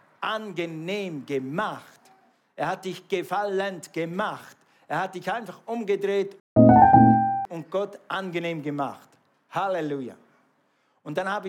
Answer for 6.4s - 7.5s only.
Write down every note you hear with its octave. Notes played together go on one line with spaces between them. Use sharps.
A#2 A3 C4 D#4 D#5
F#5
A5
G5
A#2 A3 C4 D#4 G5